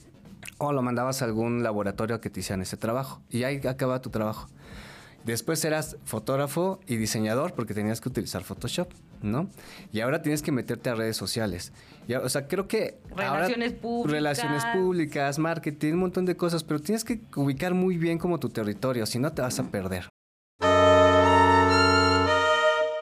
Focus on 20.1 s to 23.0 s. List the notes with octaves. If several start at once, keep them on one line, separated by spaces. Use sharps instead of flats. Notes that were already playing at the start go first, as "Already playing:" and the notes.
F#2 A4 D#5
A#5
F6
A#4 D#5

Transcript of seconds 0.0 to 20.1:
O lo mandabas a algún laboratorio que te hicieran ese trabajo. Y ahí acaba tu trabajo. Después eras fotógrafo y diseñador porque tenías que utilizar Photoshop, ¿no? Y ahora tienes que meterte a redes sociales. Y, o sea, creo que... Relaciones públicas. Relaciones públicas, marketing, un montón de cosas, pero tienes que ubicar muy bien como tu territorio, si no te vas a perder.